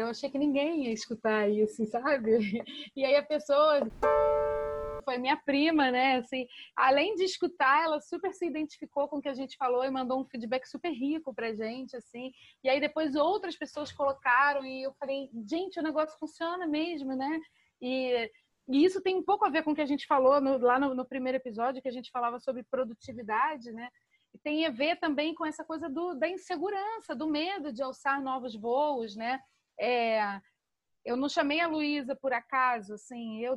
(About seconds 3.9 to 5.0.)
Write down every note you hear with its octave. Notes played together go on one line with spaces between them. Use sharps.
A4 C5 D5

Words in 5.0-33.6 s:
foi minha prima, né? Assim, além de escutar, ela super se identificou com o que a gente falou e mandou um feedback super rico pra gente, assim. E aí depois outras pessoas colocaram e eu falei, gente, o negócio funciona mesmo, né? E, e isso tem um pouco a ver com o que a gente falou no, lá no, no primeiro episódio, que a gente falava sobre produtividade, né? Tem a ver também com essa coisa do, da insegurança, do medo de alçar novos voos, né? É, eu não chamei a Luísa por acaso, assim, eu